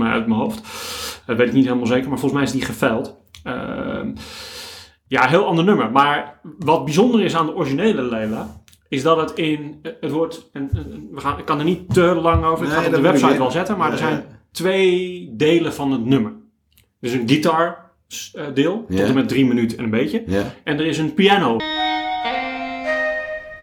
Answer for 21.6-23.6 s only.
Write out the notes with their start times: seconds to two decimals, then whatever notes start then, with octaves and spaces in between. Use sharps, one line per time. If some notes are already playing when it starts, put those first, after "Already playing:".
Already playing: D#4
21.77 F#5
22.20 A#3 F#5
22.30 C4 F#5
22.35 F5
22.85 D#5